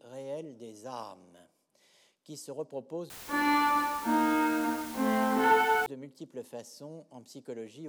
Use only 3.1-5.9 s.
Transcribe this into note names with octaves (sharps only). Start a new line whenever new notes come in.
D4 D5
A#3 D#4
A3 C4
A4 F#5